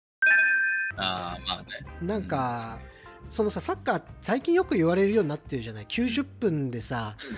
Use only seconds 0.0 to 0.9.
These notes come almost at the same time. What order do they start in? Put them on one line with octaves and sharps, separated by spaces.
G6 D#7 A6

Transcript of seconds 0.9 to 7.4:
ああ、まあね。なんか、そのさ、サッカー、最近よく言われるようになってるじゃない？90分でさ、